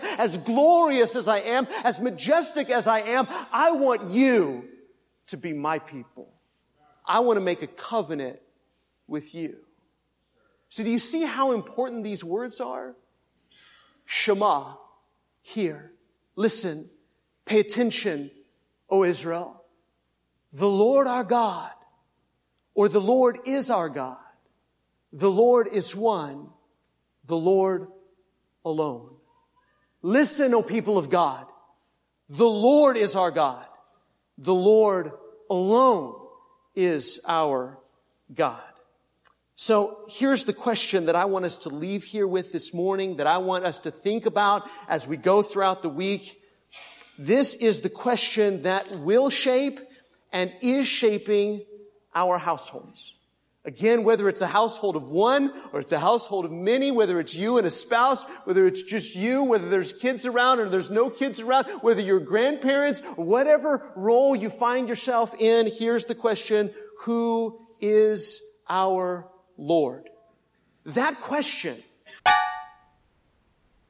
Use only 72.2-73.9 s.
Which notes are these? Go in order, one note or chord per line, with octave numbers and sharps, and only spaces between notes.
F#5 G#5 A5 D6 F#6 A#6